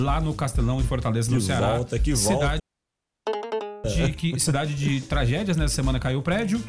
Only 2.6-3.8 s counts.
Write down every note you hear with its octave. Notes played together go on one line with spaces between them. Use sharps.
A3
G#3
A#3
A3
G#3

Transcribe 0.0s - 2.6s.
Lá no Castelão, em Fortaleza, no Que Ceará. volta, que volta.